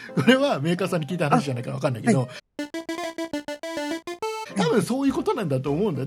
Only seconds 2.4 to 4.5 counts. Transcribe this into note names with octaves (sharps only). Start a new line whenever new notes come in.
D4
E4
E4
F4
E4
E4
D4
D4
E4
D4
E4
F4
A4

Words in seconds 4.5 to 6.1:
多分そういうことなんだと思うんだよ。